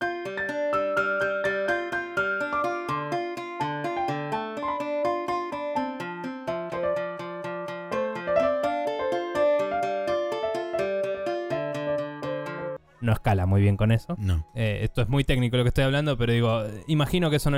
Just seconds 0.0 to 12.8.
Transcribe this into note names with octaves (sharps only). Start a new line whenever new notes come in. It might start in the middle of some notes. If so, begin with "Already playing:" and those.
F4 G6
G3
A6
D4
G3 E6
G3 F6
G3 G6
G3 A6
F4 G6
F4 G6
G3 F6
D4
D6
F4
D3 C6
F4
F4
D3 A5
F4
G5
D3
A3 A5
D4
C6
B5
D4
F4 C6
F4 C6
D4 B5
C4 A5
F3
C4
F3 E5
F3 C5
D5
F3
F3
F3
F3
A3 C5
F3
D5
E5
C4 D5
D4 F5
A4
C5
F4
D4 D5
G3
F5
G3
F4 D5
A4
E5
F4
E5
G3 D5
G3
D5
F4
D3 E5
D3
D5
D3
D3 C5
F3
C5